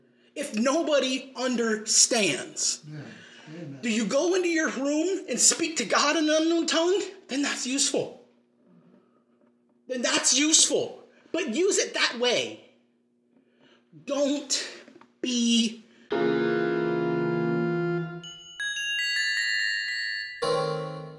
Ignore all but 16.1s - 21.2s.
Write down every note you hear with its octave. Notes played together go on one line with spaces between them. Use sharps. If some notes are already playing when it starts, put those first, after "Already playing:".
C#3 E3 A#3 F4 G#4
F#7
G#6
F7
B6
A6
A#6
B6
B6
D#3 A3 C4 A#4 B4 C#5